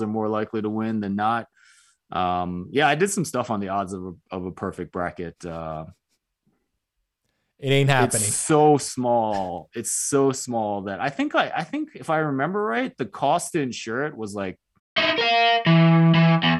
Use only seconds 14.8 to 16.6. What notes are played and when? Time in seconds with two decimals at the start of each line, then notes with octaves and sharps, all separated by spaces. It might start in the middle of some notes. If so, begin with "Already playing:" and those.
14.98 D#4 E4
15.18 A#4 F5
15.66 E3
16.14 E3
16.43 E2